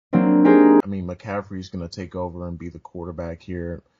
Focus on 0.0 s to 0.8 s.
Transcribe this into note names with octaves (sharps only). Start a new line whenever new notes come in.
F#3 A#3 C4 D4
D4 D#4 G4 G#4 A#4 C5